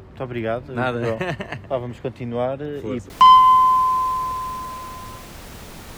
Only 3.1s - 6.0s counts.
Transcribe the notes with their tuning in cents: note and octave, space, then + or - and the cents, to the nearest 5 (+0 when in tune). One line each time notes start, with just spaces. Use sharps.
C6 -35